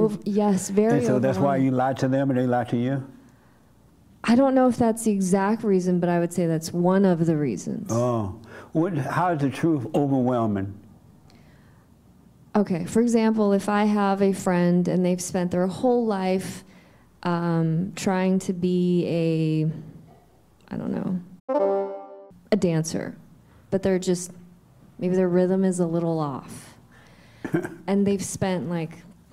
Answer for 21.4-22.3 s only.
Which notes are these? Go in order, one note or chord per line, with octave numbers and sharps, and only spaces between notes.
C4
D4
G3